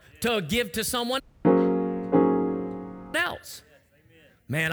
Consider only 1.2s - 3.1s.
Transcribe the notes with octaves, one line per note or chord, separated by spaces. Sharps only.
F#3 A#3 C#4 G#4 C5
F#3 A#3 C#4 G#4 C5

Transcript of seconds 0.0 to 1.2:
to give to someone